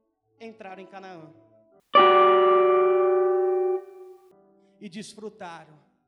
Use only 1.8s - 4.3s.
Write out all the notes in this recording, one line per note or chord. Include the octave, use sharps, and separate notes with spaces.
F#4 G4 D5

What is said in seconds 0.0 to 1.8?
entraram em Canaã